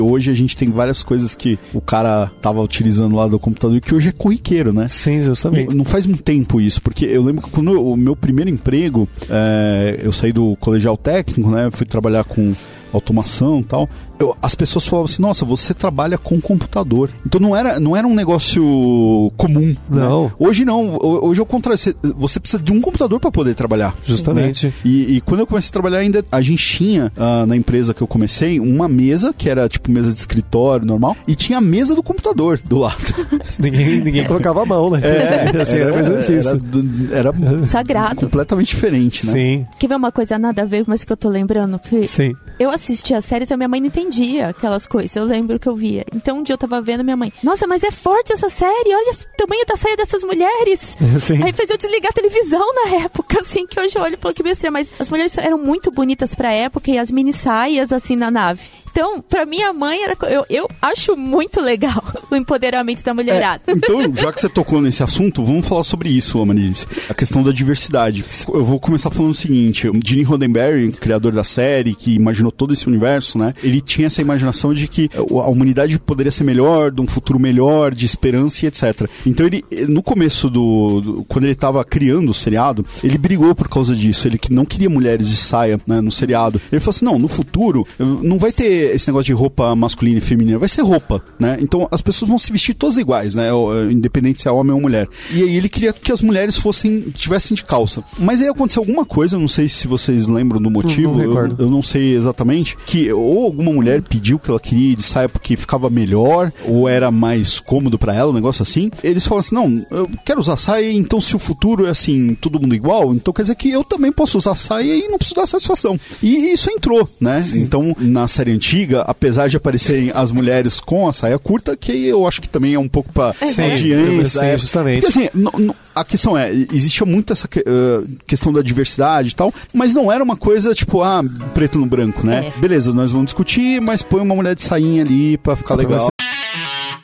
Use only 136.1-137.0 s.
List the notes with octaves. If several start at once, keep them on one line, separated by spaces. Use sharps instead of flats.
B3
C#4
A3
E3
C#3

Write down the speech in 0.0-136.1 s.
hoje a gente tem várias coisas que o cara tava utilizando lá do computador e que hoje é corriqueiro, né? Sim, justamente. E não faz muito tempo isso, porque eu lembro que quando o meu primeiro emprego, é, eu saí do colegial técnico, né? Fui trabalhar com automação e tal. Eu- as pessoas falavam assim, nossa, você trabalha com computador. Então não era, não era um negócio comum. né? Não. Hoje não. Ho- Hoje é o contrário. Você, você precisa de um computador para poder trabalhar. Justamente. né? E, e quando eu comecei a trabalhar ainda, a gente tinha ah, na empresa que eu comecei uma mesa, que era tipo mesa de escritório normal, e tinha a mesa do computador do lado. Ninguém, ninguém colocava a mão, né? assim, era, era, isso. do- era Sagrado. completamente diferente, né? Sim, Quer ver uma coisa nada a ver, mas que eu tô lembrando? Que sim. eu assistia as séries a minha mãe não entendia aquelas coisas. Eu lembro que eu via. Então um dia eu tava vendo minha mãe, nossa, mas é forte essa série, olha o tamanho da saia dessas mulheres. Sim. Aí fez eu desligar a televisão na época, assim, que hoje eu olho e falo que besteira, mas as mulheres eram muito bonitas pra época e as mini saias, assim, na nave. Então, pra minha mãe, era, eu, eu acho muito legal o empoderamento da mulherada. É, então, já que você tocou nesse assunto, vamos falar sobre isso, Amanilis. A questão da diversidade. Eu vou começar falando o seguinte: o Gene Roddenberry, criador da série, que imaginou todo esse universo, né? Ele tinha essa imaginação de que a humanidade poderia ser melhor, de um futuro melhor, de esperança e etc. Então, ele, no começo do. do- quando ele estava criando o seriado, ele brigou por causa disso. Ele que não queria mulheres de saia né, no seriado. Ele falou assim: não, no futuro não vai ter esse negócio de roupa masculina e feminina, vai ser roupa, né? Então as pessoas vão se vestir todas iguais, né? O- Independente se é homem ou mulher. E aí ele queria que as mulheres fossem tivessem de calça. Mas aí aconteceu alguma coisa, eu não sei se vocês lembram do motivo, não eu, recordo. eu não sei exatamente, que ou alguma mulher pediu que ela queria ir de saia porque ficava melhor, ou era mais cômodo pra ela, um negócio assim. Eles falam assim: não, eu quero usar saia, então se o futuro é assim, todo mundo igual, então quer dizer que eu também posso usar saia e não preciso dar satisfação. E isso entrou, né? Então, na série antiga, apesar de aparecerem as mulheres com a saia curta, que eu acho que também é um pouco pra Sim, audiência. sim, é. justamente. Porque assim, no- no- a questão é, existia muito essa que- eh, questão da diversidade e tal, mas não era uma coisa tipo, ah, preto no branco, né? É. Beleza, nós vamos discutir, mas põe uma mulher de sainha ali pra ficar Pra legal.